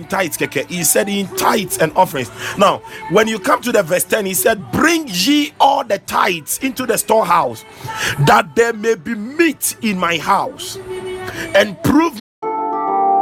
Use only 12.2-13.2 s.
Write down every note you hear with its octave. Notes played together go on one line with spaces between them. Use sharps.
G3 D4 F4 A4
F4
G4
G3 A#3 F4